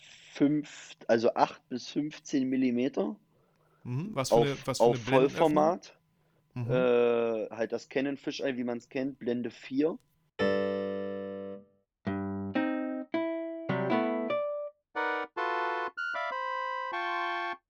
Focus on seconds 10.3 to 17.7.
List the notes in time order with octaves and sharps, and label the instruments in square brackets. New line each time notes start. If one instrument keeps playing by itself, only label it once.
[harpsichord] G2 A4
[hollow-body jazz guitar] G2
C4 D#4
E4
C3 F#3 G3
A3 B3 E4
D5
[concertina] D#4 A#4 B4 D5 F#5
F4 F#4 A4 B4 A5 C6
F6 F#6
D5 E5 F5 B5 D6
C5 B5
F4 G5 A5 C6 C#6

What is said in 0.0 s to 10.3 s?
Fünf, also 8 bis 15 Millimeter Mhm, was für auf, eine, was für auf eine? Vollformat. Mhm. Äh, halt das Canon Fisheye, wie man es kennt, Blende 4.